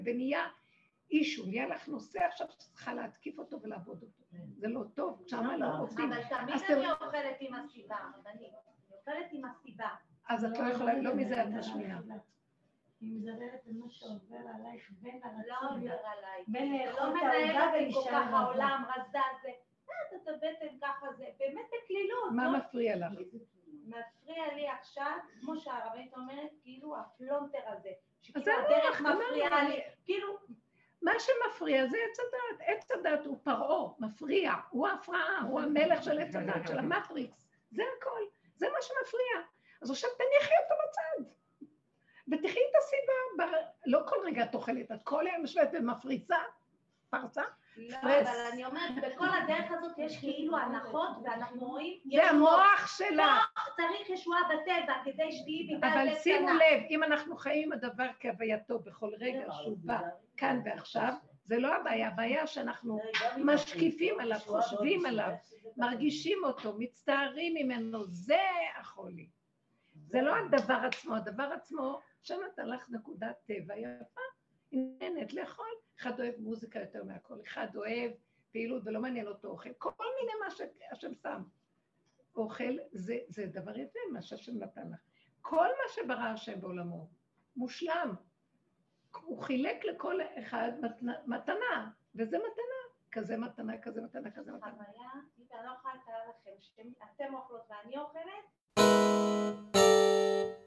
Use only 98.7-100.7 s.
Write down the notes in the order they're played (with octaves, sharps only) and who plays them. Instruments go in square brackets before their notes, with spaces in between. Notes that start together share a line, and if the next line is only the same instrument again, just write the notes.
[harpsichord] G#3 B3 E4 A#4 B4
G3 A4 F5 A#5 D6